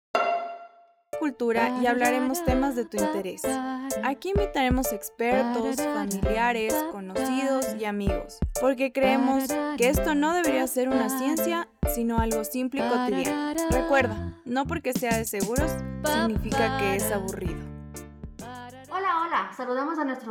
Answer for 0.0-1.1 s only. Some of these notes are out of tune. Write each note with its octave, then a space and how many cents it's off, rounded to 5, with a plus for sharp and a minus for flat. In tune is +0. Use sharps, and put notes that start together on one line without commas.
F5 -25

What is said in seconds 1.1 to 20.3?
cultura y hablaremos temas de tu interés. Aquí invitaremos expertos, familiares, conocidos y amigos, porque creemos que esto no debería ser una ciencia, sino algo simple y cotidiano. Recuerda, no porque sea de seguros, significa que es aburrido. Hola, hola, saludamos a nuestra